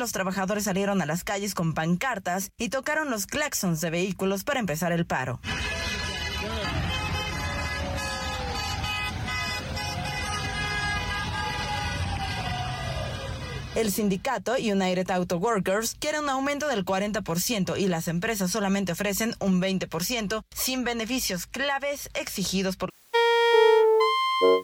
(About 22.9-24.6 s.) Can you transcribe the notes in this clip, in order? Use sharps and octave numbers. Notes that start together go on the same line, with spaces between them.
A#4
A4
C6
F#2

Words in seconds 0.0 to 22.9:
los trabajadores salieron a las calles con pancartas y tocaron los claxons de vehículos para empezar el paro. El sindicato United Auto Workers quiere un aumento del 40% y las empresas solamente ofrecen un 20% sin beneficios claves exigidos por